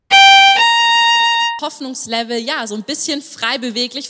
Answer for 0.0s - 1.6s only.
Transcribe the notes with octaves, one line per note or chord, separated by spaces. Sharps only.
G5
A#5